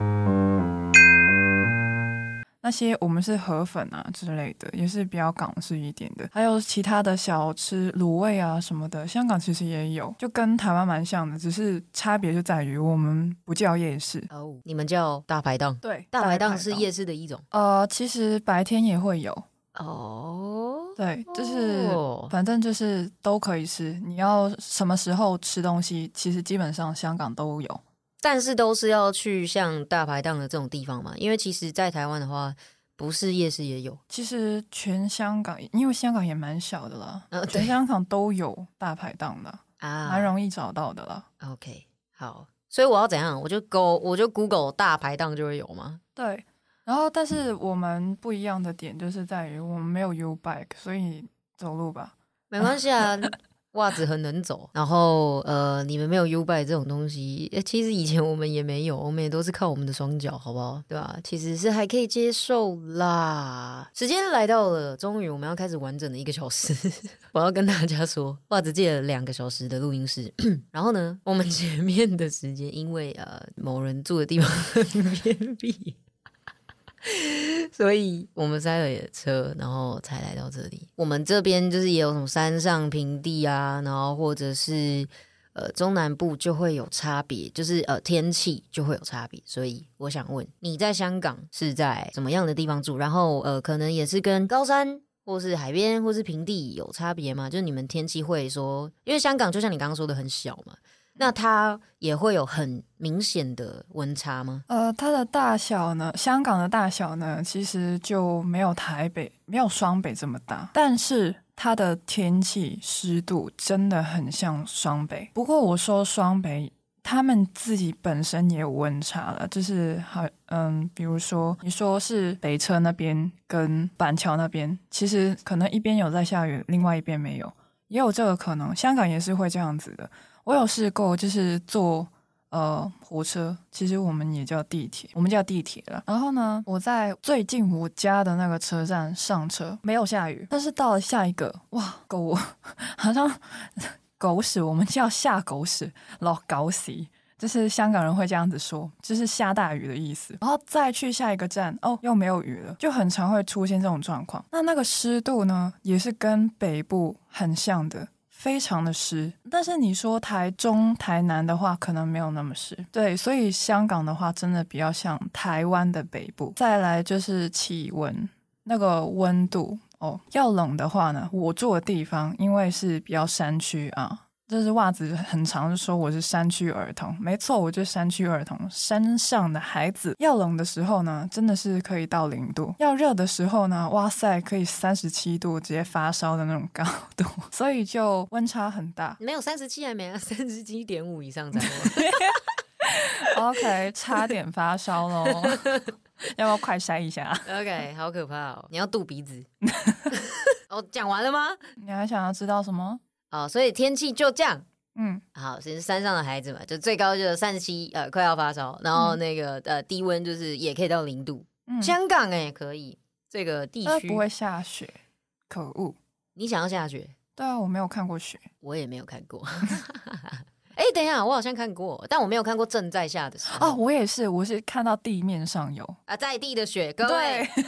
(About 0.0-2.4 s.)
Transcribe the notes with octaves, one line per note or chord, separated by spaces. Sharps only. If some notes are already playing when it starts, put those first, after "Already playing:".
Already playing: G#2
G2
F2
G6 C7 D#7
G2
A#2